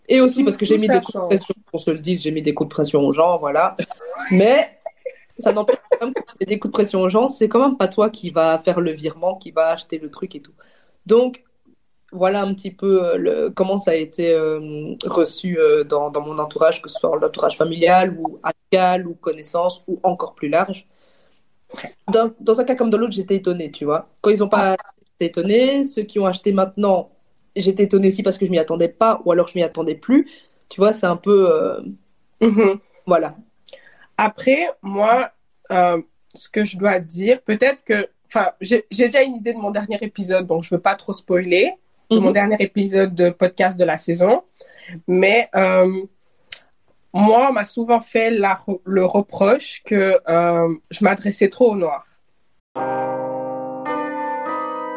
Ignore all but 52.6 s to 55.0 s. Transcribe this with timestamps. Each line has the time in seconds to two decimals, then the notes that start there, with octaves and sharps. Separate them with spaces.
52.75 C3 D#3 G3 G4
53.85 D4 B4
54.46 D#4 B5